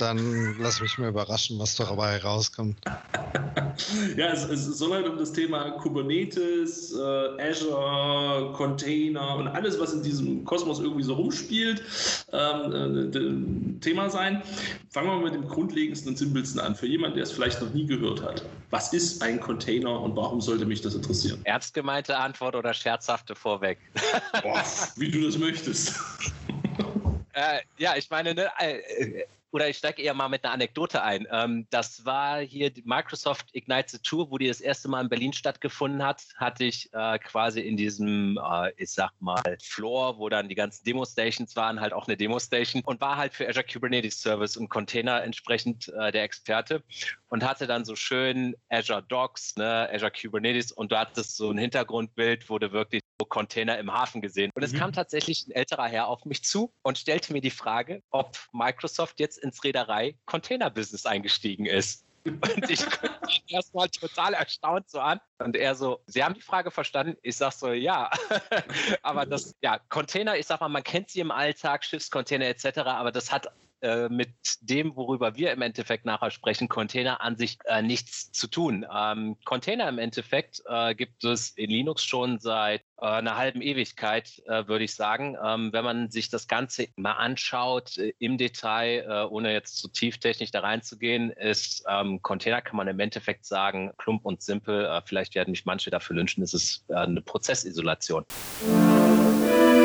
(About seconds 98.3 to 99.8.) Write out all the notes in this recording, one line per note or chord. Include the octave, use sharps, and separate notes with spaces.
D3 F3 A3
B3 E4 B4 D5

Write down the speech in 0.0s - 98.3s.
dann lass mich mal überraschen, was dabei rauskommt. ja, es, es, soll halt um das Thema Kubernetes, äh, Azure, Container und alles, was in diesem Kosmos irgendwie so rumspielt, ähm, äh, Thema sein. Fangen wir mal mit dem grundlegendsten und simpelsten an. Für jemanden, der es vielleicht noch nie gehört hat. Was ist ein Container und warum sollte mich das interessieren? Ernst gemeinte Antwort oder scherzhafte vorweg? Boah, wie du das möchtest. Äh, ja, ich meine, ne, äh, oder ich steige eher mal mit einer Anekdote ein. Ähm, das war hier die Microsoft Ignite the Tour, wo die das erste Mal in Berlin stattgefunden hat, hatte ich äh, quasi in diesem, äh, ich sag mal, Floor, wo dann die ganzen Demo-Stations waren, halt auch eine Demo-Station und war halt für Azure Kubernetes Service und Container entsprechend äh, der Experte und hatte dann so schön Azure Docs, ne, Azure Kubernetes und du hattest so ein Hintergrundbild, wo du wirklich Container im Hafen gesehen. Und es mhm. kam tatsächlich ein älterer Herr auf mich zu und stellte mir die Frage, ob Microsoft jetzt ins Reederei-Container-Business eingestiegen ist. Und ich erstmal total erstaunt so an. Und er so, Sie haben die Frage verstanden? Ich sag so, ja. aber das, ja, Container, ich sag mal, man kennt sie im Alltag, Schiffscontainer etc., aber das hat äh, mit dem, worüber wir im Endeffekt nachher sprechen, Container an sich äh, nichts zu tun. Ähm, Container im Endeffekt äh, gibt es in Linux schon seit äh, einer halben Ewigkeit, äh, würde ich sagen. Ähm, wenn man sich das Ganze mal anschaut im Detail, ohne jetzt zu tieftechnisch da reinzugehen, ist ähm, Container, kann man im Endeffekt sagen, plump und simpel. vielleicht werden mich manche dafür wünschen, es ist eine Prozessisolation.